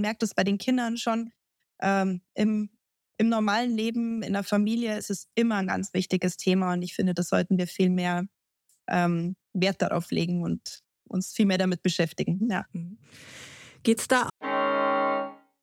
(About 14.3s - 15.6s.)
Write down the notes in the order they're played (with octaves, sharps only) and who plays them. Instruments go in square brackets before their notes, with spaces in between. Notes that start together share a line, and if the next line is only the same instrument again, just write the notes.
[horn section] D#3 G#3 C4 C#4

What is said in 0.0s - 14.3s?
merkt es bei den Kindern schon, ähm, im, im normalen Leben, in der Familie ist es immer ein ganz wichtiges Thema und ich finde, das sollten wir viel mehr ähm, Wert darauf legen und uns viel mehr damit beschäftigen. Ja. Mhm. Geht es da